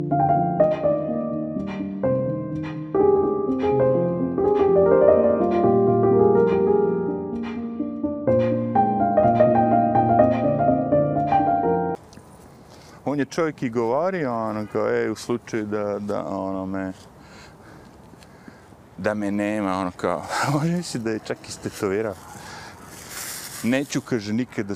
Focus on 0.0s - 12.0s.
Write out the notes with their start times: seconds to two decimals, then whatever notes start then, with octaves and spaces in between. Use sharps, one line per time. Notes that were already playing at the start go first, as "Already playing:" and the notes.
Already playing: D3 F3
0.11 D3 F5
0.19 G5
0.29 F5
0.36 F3
0.59 D4 D#5
0.83 D#3 D5
1.08 A#3
1.31 D#3
1.56 G3
1.80 D4
2.03 C3 C5
2.27 D#3
2.51 D#3
2.76 D#3
2.94 G4
2.99 D4 G#4
3.15 G#4
3.23 D4 G4
3.47 C4
3.63 G#4
3.71 C3
3.80 C5
3.95 F3
4.20 C4
4.38 G4
4.43 D4 G#4
4.59 G4
4.68 F3
4.76 D5
4.86 A#4
4.91 D4 C5
5.01 D5
5.08 D#5
5.15 A#3
5.23 D5
5.40 G3 F4
5.52 F4
5.63 A#2 G4
5.87 A#2 F4
6.03 G4
6.11 G3 A#4
6.19 G#4
6.35 F3 A#4
6.51 G4
6.59 A#3
6.67 G#4
6.84 F3
7.08 D4
7.31 A#3
7.56 A#3
7.79 D4
8.03 D4
8.27 A#2 C5
8.51 D4
8.75 G#3 G5
9.00 D4 F5
9.17 D#5
9.23 A#2 F5
9.40 D#5
9.47 A#2
9.55 G5
9.71 D4 F5
9.95 A#2 G5
10.09 F5
10.19 C4 D#5
10.43 D3 D5
10.59 F5
10.67 C4 D#5
10.92 D3 D5
11.15 D4 F5
11.32 G5
11.39 D4
11.47 F5
11.63 F3 A#4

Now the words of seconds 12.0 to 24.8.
On je čovjek i govori, ono, kao, ej, u slučaju da, da, ono, me, da me nema, ono, kao, može misli da je čak istetovirao neću, kaže, nikad da